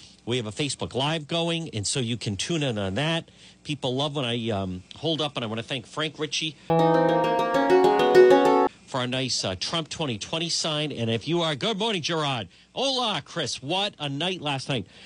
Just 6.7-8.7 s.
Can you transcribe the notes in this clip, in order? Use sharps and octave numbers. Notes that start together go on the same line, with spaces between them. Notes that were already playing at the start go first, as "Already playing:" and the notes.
Already playing: E3
D#4
C4
A#3
A#3
A#3
C#4
F#4
G#3
B3
F#4
C#4
A4